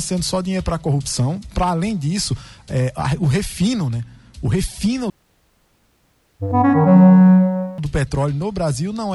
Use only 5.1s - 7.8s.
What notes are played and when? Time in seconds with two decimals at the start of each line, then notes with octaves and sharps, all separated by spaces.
6.41 G2
6.52 B3
6.64 C#4
6.75 D#3
6.86 F#3